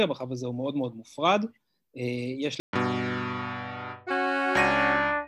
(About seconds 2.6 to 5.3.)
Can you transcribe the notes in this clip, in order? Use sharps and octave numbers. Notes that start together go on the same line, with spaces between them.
G2 B2
C#4 F#4
C#2 D4 A#6 D#7